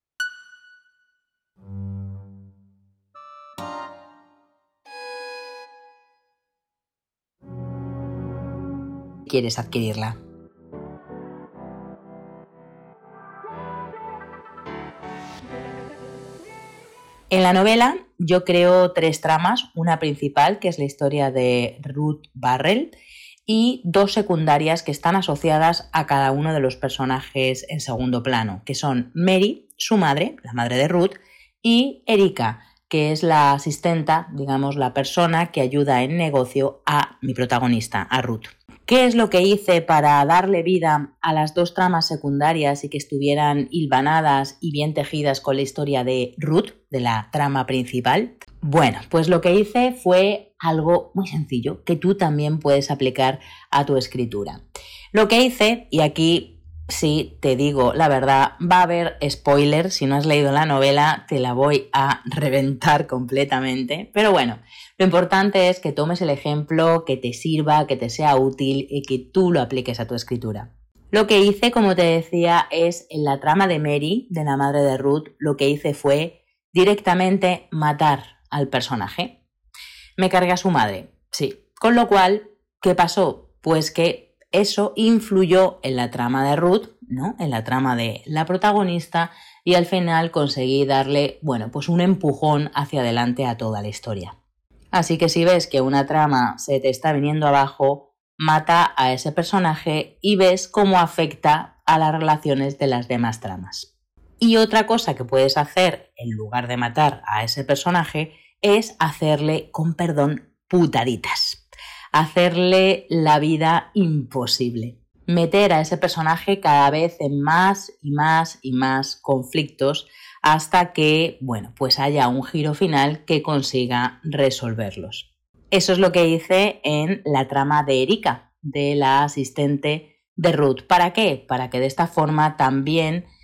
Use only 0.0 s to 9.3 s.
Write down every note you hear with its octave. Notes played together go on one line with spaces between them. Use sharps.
F#6
G2
D5 E6
C#4 D4 F4 G4 D#5 A#5
B4 G#5
D#2 B2 F3 F#3 C#4